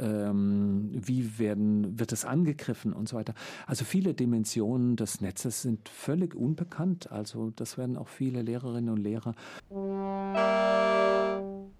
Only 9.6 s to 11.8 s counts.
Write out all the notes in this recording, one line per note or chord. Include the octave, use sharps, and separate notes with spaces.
G3
A#3 D5 E5